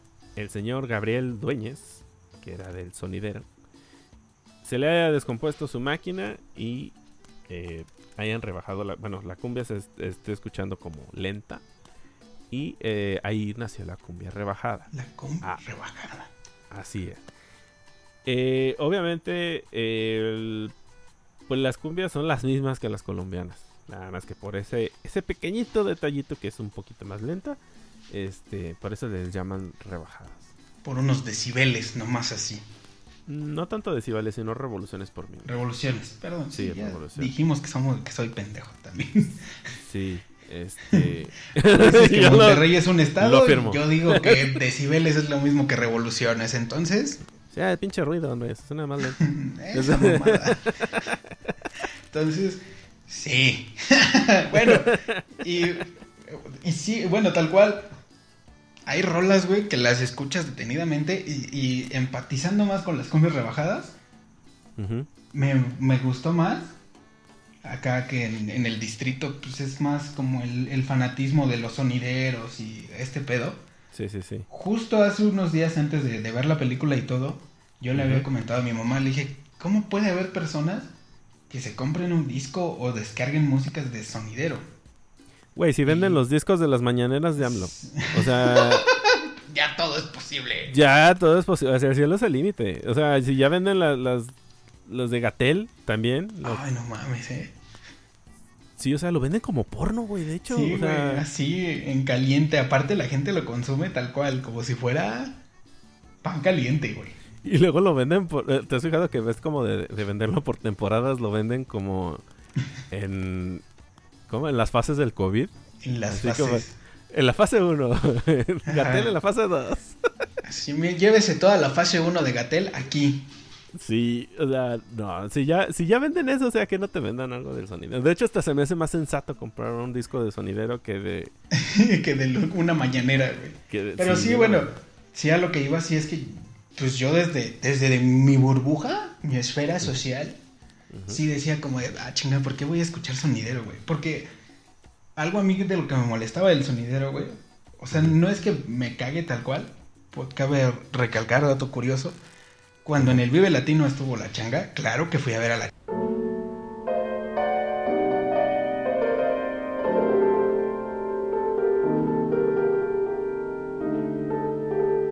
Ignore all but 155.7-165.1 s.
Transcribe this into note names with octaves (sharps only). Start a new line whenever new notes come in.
A2 F#3 A#3 A4
C5 D#5
D5 F#5
C3 G3 C4 D#4 D5 F#5
D5 F#5
D#5
D5 F#5
C5 D#5
A#4 D5
C5 D#5
D5
C3 F#3 A3 D4 A4 C5
G4 A#4
G4
A4
G4
A4
G4 A#4
C3 D#3 G3 A#3 D#4 A4
A4
G4 A#4
G4 A#4
G4
G4
D3 A3 D#4
A4
G4
A4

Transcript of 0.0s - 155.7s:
el señor Gabriel Dueñez, que era del sonidero, se le haya descompuesto su máquina y eh, hayan rebajado la. Bueno, la cumbia se esté escuchando como lenta. Y eh, ahí nació la cumbia rebajada. La cumbia ah. rebajada. Así es. Eh, obviamente, pues las cumbias son las mismas que las colombianas. Nada más que por ese, ese pequeñito detallito que es un poquito más lenta. Este, por eso les llaman rebajadas. Por unos decibeles, nomás así. No tanto decibeles, sino revoluciones por minuto. Revoluciones, perdón. Sí, Dijimos que somos que soy pendejo también. Sí. Este. que Monterrey es un estado. Yo digo que decibeles es lo mismo que revoluciones, entonces. O sea, el pinche ruido, no es, suena lento. Esa entonces, sí. bueno, y, y sí, bueno, tal cual. Hay rolas, güey, que las escuchas detenidamente y, empatizando más con las cumbias rebajadas. me, me gustó más acá que en, el distrito pues es más como el, fanatismo de los sonideros y este pedo. Sí, sí, sí. Justo hace unos días antes de, ver la película y todo, yo le había comentado a mi mamá, le dije, ¿cómo puede haber personas que se compren un disco o descarguen músicas de sonidero? Güey, si venden los discos de las mañaneras de AMLO. O sea... ya todo es posible. Ya todo es posible. O sea, el cielo es el límite. O sea, si ya venden las los de Gatel también. Ay, no mames, eh. Sí, o sea, lo venden como porno, güey, de hecho. Sí, así en caliente. Aparte, la gente lo consume tal cual, como si fuera pan caliente, güey. Y luego lo venden por. Eh, ¿Te has fijado que ves como de, venderlo por temporadas? Lo venden como en. ¿Cómo? En las fases del COVID. En las fases. en la fase 1. Gatel en la fase 2. Así, llévese toda la fase 1 de Gatel aquí. Sí, o sea, no, si ya, si ya venden eso, o sea, que no te vendan algo del sonido. De hecho, hasta se me hace más sensato comprar un disco de sonidero que de... que de una mañanera, güey. Pero sí, bueno, sí a lo que iba, sí es que, pues yo desde, desde mi burbuja, mi esfera social, sí decía como de, ah, chinga, ¿por qué voy a escuchar sonidero, güey? Porque algo a mí de lo que me molestaba del sonidero, güey, o sea, no es que me cague tal cual, pues cabe recalcar dato curioso, cuando en el Vive Latino estuvo la changa, claro que fui a ver a la